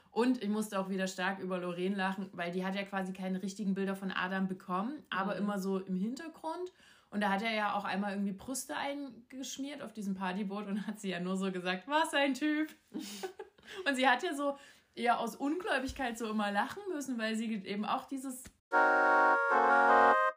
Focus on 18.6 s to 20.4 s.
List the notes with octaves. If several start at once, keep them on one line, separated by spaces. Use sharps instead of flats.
C4 D#4 F#4 A#4 C#5
A#3 C#4 F#4 A4 C5
C5
A#4 C#5
C5 D#5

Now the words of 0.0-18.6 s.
Und ich musste auch wieder stark über Lorraine lachen, weil die hat ja quasi keine richtigen Bilder von Adam bekommen, aber mhm. immer so im Hintergrund. Und da hat er ja auch einmal irgendwie Brüste eingeschmiert auf diesem Partyboot und hat sie ja nur so gesagt, was ein Typ. und sie hat ja so eher aus Ungläubigkeit so immer lachen müssen, weil sie eben auch dieses